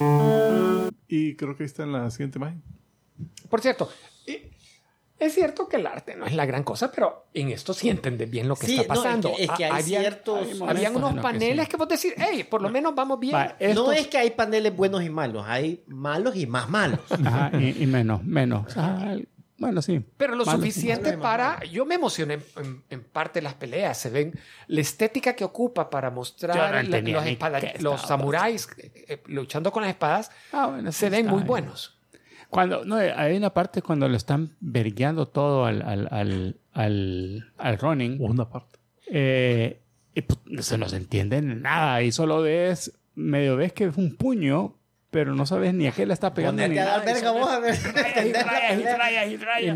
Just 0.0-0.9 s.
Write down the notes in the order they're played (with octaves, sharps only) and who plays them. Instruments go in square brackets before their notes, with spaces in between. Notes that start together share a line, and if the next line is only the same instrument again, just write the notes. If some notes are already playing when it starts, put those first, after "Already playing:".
Already playing: [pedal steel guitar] D3
A3
F#3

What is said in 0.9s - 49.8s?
Y creo que ahí está en la siguiente imagen. Por cierto, es cierto que el arte no es la gran cosa, pero en esto sí entendés bien lo que Sí, está no, es pasando. que- es que Ah, hay habían- ciertos- hay Habían unos en los que paneles sí. que vos decís, hey, por lo menos vamos bien. Va, No es que hay paneles buenos y malos, hay malos y más malos. Ajá, y, y menos, menos. Ah, bueno, sí. Pero lo Malo. suficiente Malo, para... Yo me emocioné en, en parte de las peleas. Se ven la estética que ocupa para mostrar no la- los, espada- los samuráis eh, eh, luchando con las espadas. Ah, bueno, sí se ven muy bien. buenos. Cuando, no, hay una parte cuando lo están vergueando todo al, al, al, al, al running. Una parte. eh, y pues, se no se entiende nada. Y solo ves, medio ves que es un puño, pero no sabes ni a qué le está pegando. Ni nada. Y verga vos a ver. y rayas y rayas y Y rayas.